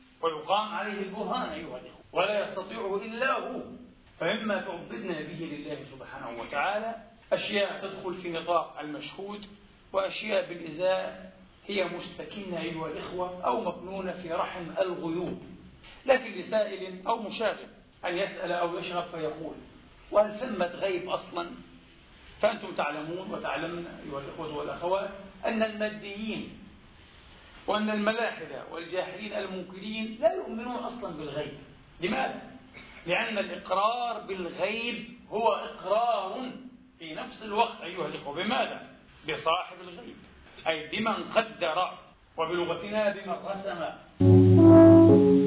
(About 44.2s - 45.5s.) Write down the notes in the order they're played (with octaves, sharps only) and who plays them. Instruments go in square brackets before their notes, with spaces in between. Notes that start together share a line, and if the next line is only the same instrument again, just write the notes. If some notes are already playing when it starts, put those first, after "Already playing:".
Already playing: [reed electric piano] G#2 F#3 C#4 F#4
[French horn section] E4
[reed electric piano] F#3 C#4 G#4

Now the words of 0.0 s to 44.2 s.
ويقام عليه البرهان أيها الإخوة. ولا يستطيعه إلا هو. فمما تعبدنا به لله سبحانه وتعالى أشياء تدخل في نطاق المشهود وأشياء بالإزاء هي مستكنة أيها الإخوة أو مكنونة في رحم الغيوب. لكن لسائل أو مشاغب أن يسأل أو يشرب فيقول وهل ثمة غيب أصلا؟ فأنتم تعلمون وتعلمن أيها الإخوة والأخوات أن الماديين وأن الملاحدة والجاحدين المنكرين لا يؤمنون أصلا بالغيب. لماذا؟ لأن الإقرار بالغيب هو إقرار في نفس الوقت أيها الإخوة. بماذا؟ بصاحب الغيب. أي بمن قدر وبلغتنا بمن رسم